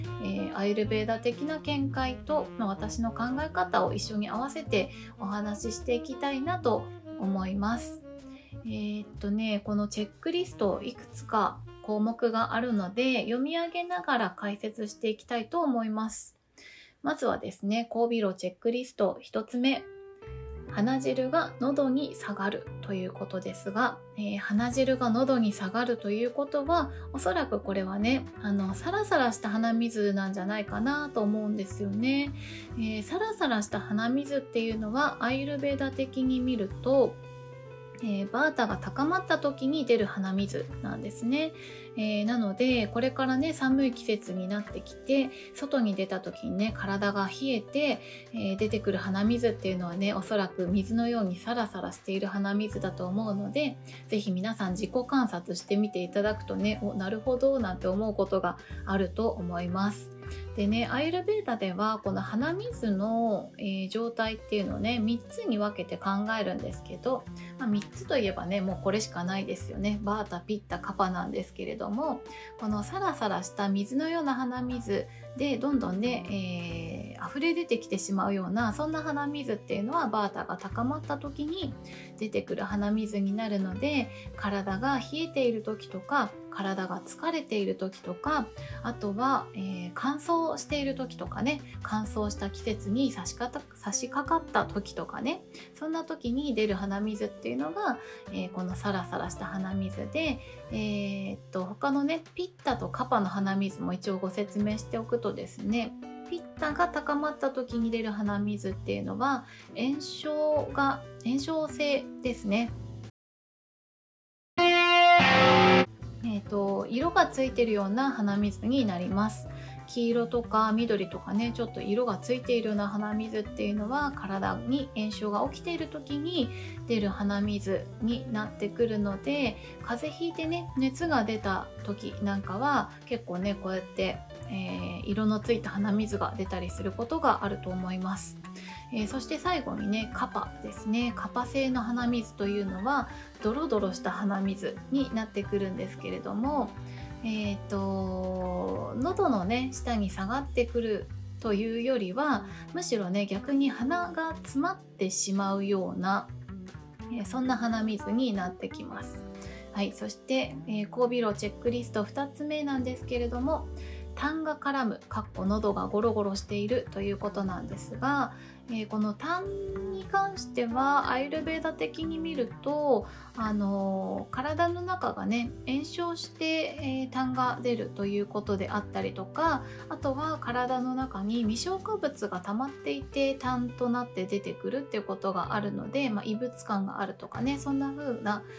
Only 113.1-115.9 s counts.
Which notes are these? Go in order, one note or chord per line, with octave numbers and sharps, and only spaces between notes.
F4
F#3 C4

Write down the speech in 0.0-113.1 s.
えーアイルベーダ的な見解と、まあ私の考え方を一緒に合わせてお話ししていきたいなと思います。えーっとね、このチェックリストいくつか項目があるので読み上げながら解説していきたいと思います。まずはですね、交尾炉チェックリスト1つ目。鼻汁が喉に下がるということですが、えー鼻汁が喉に下がるということはおそらくこれはねあのサラサラした鼻水なんじゃないかなと思うんですよね、えーサラサラした鼻水っていうのはアイルベーダ的に見るとえーバータが高まった時に出る鼻水なんですね、えーなのでこれからね寒い季節になってきて外に出た時にね体が冷えて、えー出てくる鼻水っていうのはねおそらく水のようにサラサラしている鼻水だと思うのでぜひ皆さん自己観察してみていただくとねおなるほどなんて思うことがあると思います。でねアイルベーダではこの鼻水の、えー状態っていうのをね3つに分けて考 えるんですけど、まあ、3つといえばねもうこれしかないですよね。バータピッタカパなんですけれどもこのサラサラした水のような鼻水でどんどんね、えー溢れ出てきてしまうようなそんな鼻水っていうのはバータが高まった時に出てくる鼻水になるので体が冷えている時とか体が疲れている時とかあとは、えー、乾燥している時とかね乾燥した季節に差しか差し掛かった時とかねそんな時に出る鼻水っていうのが、えー、このサラサラした鼻水で、えー、っと他のねピッタとカパの鼻水も一応ご説明しておくとですねピッタが高まった時に出る鼻水っていうのは炎症が炎症性ですね。